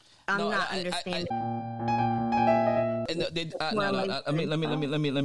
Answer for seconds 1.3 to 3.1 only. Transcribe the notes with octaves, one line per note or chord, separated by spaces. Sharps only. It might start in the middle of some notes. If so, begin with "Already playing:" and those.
Already playing: A#2 G5
A#2
A#2
A#2
G#5
A#2 G5
A#2
G#5
A#2 G5
E5
A#2
D#5
A#2 E5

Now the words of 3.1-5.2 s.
I, no, they- uh, no, no, my- no, let me let me let me let